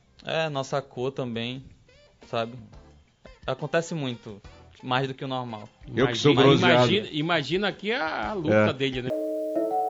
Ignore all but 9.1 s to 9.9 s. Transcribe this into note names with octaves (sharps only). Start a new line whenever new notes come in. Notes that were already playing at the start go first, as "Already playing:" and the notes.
Already playing: D#4 A4 C#5 D#5
E4 A4 C#5 E5
F#5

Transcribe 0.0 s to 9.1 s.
É, nossa cor também, sabe? Acontece muito mais do que o normal. Eu que sou bronzeado. Imagina, imagina aqui a, a luta é, dele, né?